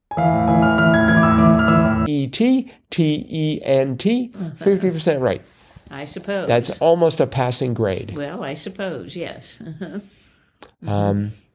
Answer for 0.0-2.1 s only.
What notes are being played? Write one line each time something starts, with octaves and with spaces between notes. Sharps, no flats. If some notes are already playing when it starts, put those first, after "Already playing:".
G#5
E3 F5
A2
E3 G#5
A2 F6
E3 F6
A2 G#6
E3 G#6
D6
A2 E6
E3 D6
A2
F6
E3 E6
A2